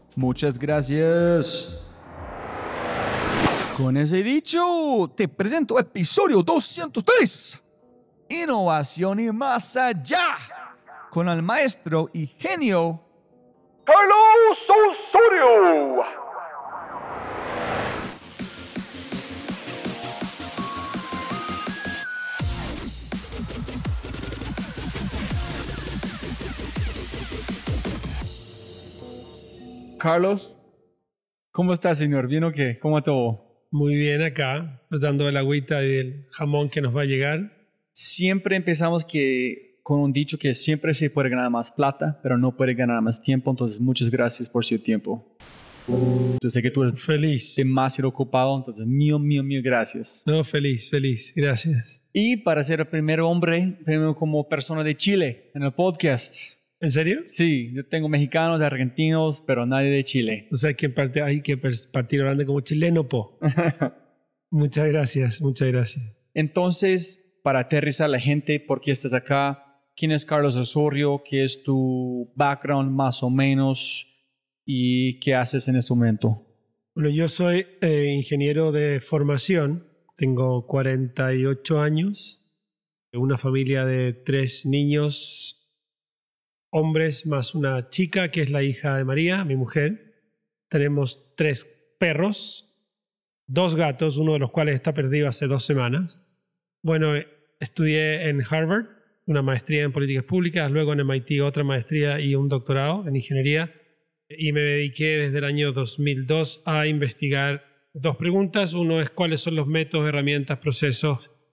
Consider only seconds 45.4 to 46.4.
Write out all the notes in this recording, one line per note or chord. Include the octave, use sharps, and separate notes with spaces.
B2 G3 C4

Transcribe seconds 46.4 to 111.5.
Yo sé que tú eres Feliz. demasiado ocupado, entonces, mío, mío, mío, gracias. No, feliz, feliz. Gracias. Y para ser el primer hombre, primero como persona de Chile en el podcast. ¿En serio? Sí, yo tengo mexicanos, argentinos, pero nadie de Chile. O sea, hay que partir, hay que partir hablando como chileno, po. muchas gracias, muchas gracias. Entonces, para aterrizar a la gente, ¿por qué estás acá? ¿Quién es Carlos Osorio? ¿Qué es tu background más o menos? ¿Y qué haces en este momento? Bueno, yo soy eh, ingeniero de formación, tengo 48 años, una familia de tres niños, hombres más una chica que es la hija de María, mi mujer. Tenemos tres perros, dos gatos, uno de los cuales está perdido hace dos semanas. Bueno, estudié en Harvard, una maestría en políticas públicas, luego en MIT otra maestría y un doctorado en ingeniería y me dediqué desde el año 2002 a investigar dos preguntas. Uno es cuáles son los métodos, herramientas, procesos